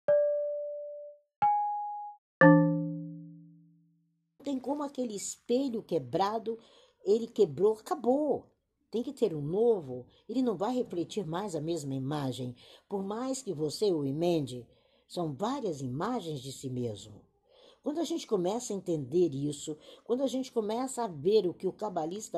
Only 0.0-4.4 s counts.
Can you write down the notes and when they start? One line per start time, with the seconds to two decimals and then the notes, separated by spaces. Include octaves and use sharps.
0.08 D5
1.42 G#5
2.41 E3 D4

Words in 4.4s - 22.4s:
tem como aquele espelho quebrado, ele quebrou, acabou. Tem que ter um novo, ele não vai refletir mais a mesma imagem, por mais que você o emende. São várias imagens de si mesmo. Quando a gente começa a entender isso, quando a gente começa a ver o que o cabalista